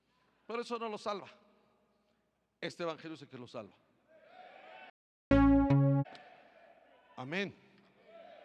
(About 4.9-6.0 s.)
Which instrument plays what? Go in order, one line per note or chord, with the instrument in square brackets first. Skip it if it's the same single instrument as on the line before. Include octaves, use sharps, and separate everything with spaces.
[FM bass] A1 [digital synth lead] C#4
[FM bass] C#3